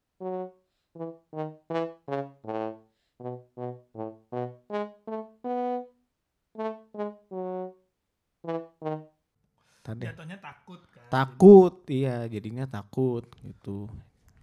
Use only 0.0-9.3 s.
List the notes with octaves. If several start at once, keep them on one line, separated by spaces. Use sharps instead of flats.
F#3
E3
D#3
E3
C#3
A2
B2
B2
A2
B2
G#3
A3
B3
A3
G#3
F#3
E3
D#3